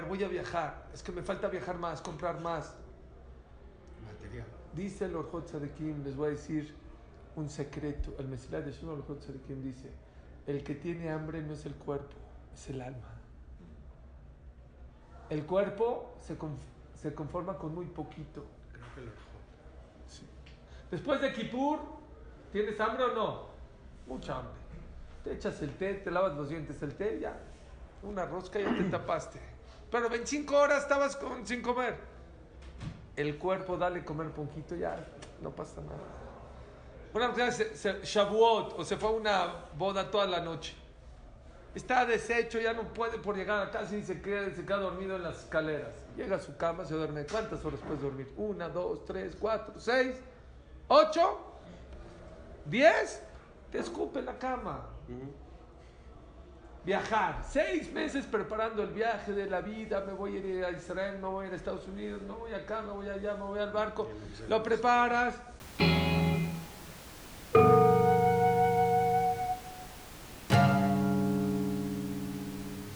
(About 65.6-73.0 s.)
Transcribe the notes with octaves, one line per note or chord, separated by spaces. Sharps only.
E2 F#3 G#4
G2 B2 F3 A4 A#4 F#5
G2 C#3 F5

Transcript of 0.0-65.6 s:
voy a viajar, es que me falta viajar más, comprar más. Material. Dice el Orjot Kim, les voy a decir un secreto. El Mesilat de Shimon Kim dice: El que tiene hambre no es el cuerpo, es el alma. El cuerpo se, conf- se conforma con muy poquito. Creo que lo dejó. Después de Kippur, ¿tienes hambre o no? Mucha hambre. Te echas el té, te lavas los dientes, el té, ya. Una rosca y ya te tapaste. Pero 25 horas estabas con- sin comer. El cuerpo, dale comer poquito, ya, no pasa nada. Una mujer se, se- Shavuot, o se fue a una boda toda la noche. Está deshecho, ya no puede por llegar a casa y se queda, se queda dormido en las escaleras. Llega a su cama, se duerme. ¿Cuántas horas puedes dormir? Una, dos, tres, cuatro, seis, ocho, diez. Te escupe la cama. Viajar, seis meses preparando el viaje de la vida. Me voy a ir a Israel, me voy a ir a Estados Unidos, me voy acá, me voy allá, me voy al barco. Lo preparas.